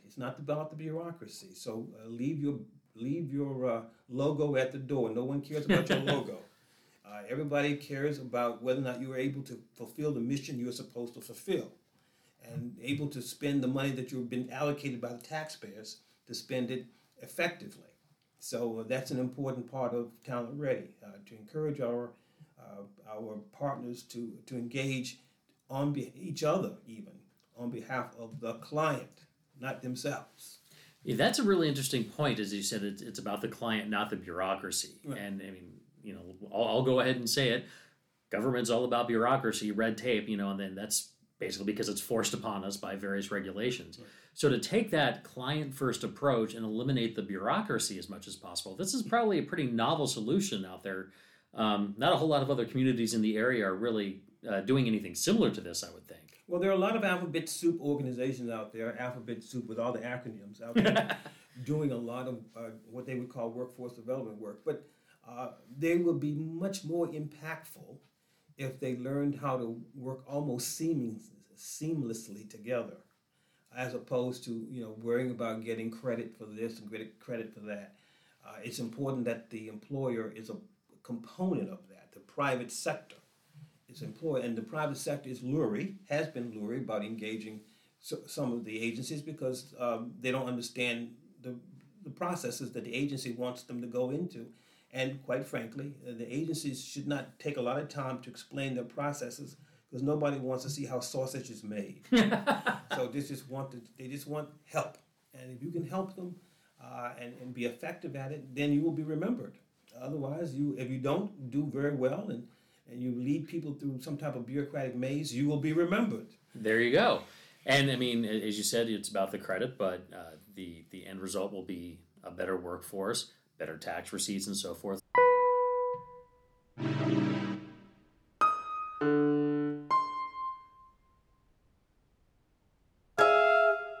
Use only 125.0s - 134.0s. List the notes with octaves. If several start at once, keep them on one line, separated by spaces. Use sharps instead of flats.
B4 B5
A#2 C#3 G3 D#4 E4
D#6
D3
C6
G#4 E5 F5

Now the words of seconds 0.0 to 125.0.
It's not about the bureaucracy. So uh, leave your leave your uh, logo at the door. No one cares about your logo. Uh, everybody cares about whether or not you are able to fulfill the mission you are supposed to fulfill, and able to spend the money that you've been allocated by the taxpayers to spend it effectively. So uh, that's an important part of Talent Ready uh, to encourage our uh, our partners to to engage on be- each other even on behalf of the client, not themselves. Yeah, that's a really interesting point. As you said, it's, it's about the client, not the bureaucracy. Right. And I mean, you know, I'll, I'll go ahead and say it. Government's all about bureaucracy, red tape, you know, and then that's basically because it's forced upon us by various regulations. Right. So to take that client first approach and eliminate the bureaucracy as much as possible, this is probably a pretty novel solution out there. Um, not a whole lot of other communities in the area are really uh, doing anything similar to this, I would think. Well, there are a lot of alphabet soup organizations out there, alphabet soup with all the acronyms out there, doing a lot of uh, what they would call workforce development work. But uh, they would be much more impactful if they learned how to work almost seaming, seamlessly together, as opposed to you know worrying about getting credit for this and credit for that. Uh, it's important that the employer is a component of that, the private sector is employed, and the private sector is leery, has been leery about engaging so, some of the agencies because um, they don't understand the, the processes that the agency wants them to go into. And quite frankly, uh, the agencies should not take a lot of time to explain their processes because nobody wants to see how sausage is made. so they just want to, they just want help, and if you can help them uh, and, and be effective at it, then you will be remembered. Otherwise, you if you don't do very well and and you lead people through some type of bureaucratic maze, you will be remembered. There you go. And I mean, as you said, it's about the credit, but uh, the the end result will be a better workforce, better tax receipts, and so forth.